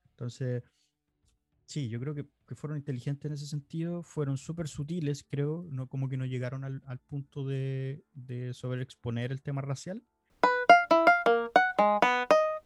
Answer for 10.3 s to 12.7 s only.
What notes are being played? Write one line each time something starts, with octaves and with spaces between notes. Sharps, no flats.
B4
F5
E4
F5
A#3
F#5
G#3
B3
D#5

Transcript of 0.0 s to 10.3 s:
Entonces, sí, yo creo que, que, fueron inteligentes en ese sentido, fueron súper sutiles, creo, no, como que no llegaron al, al punto de, de sobreexponer el tema racial,